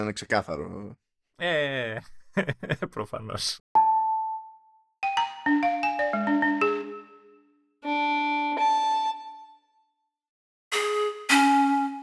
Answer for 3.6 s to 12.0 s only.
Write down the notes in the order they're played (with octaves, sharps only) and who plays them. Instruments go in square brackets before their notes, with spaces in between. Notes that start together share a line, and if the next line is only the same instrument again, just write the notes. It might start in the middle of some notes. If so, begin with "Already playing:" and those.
[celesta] A5
[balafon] G5
A#5
D4
F5
G#5
D5
G#3
D4
D4
G#4
[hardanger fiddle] D4
A5
[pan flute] G#4
C#4